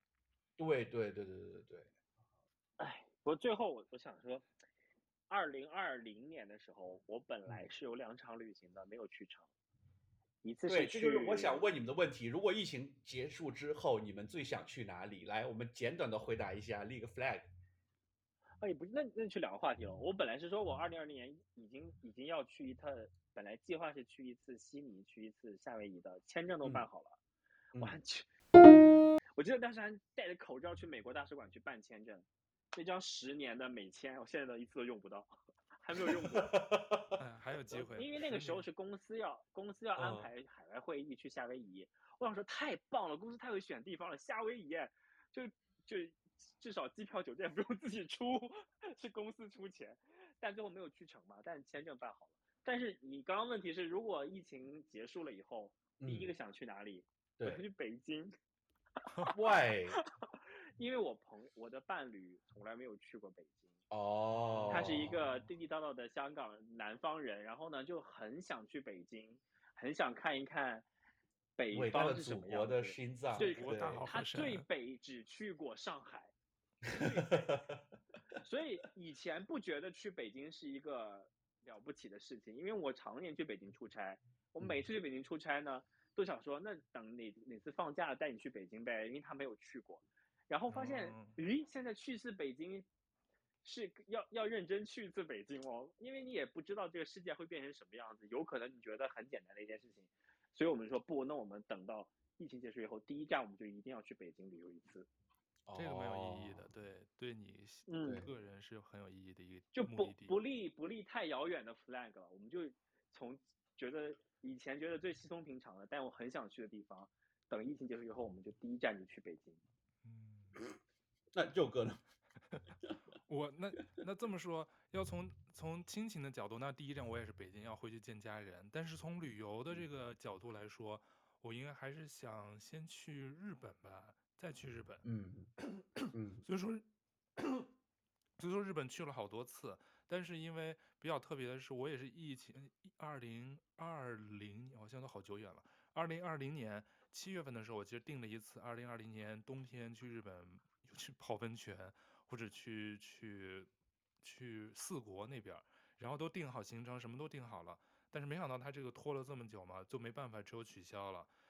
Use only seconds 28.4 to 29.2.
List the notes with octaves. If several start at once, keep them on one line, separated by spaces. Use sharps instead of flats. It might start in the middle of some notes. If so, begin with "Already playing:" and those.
F4
D#4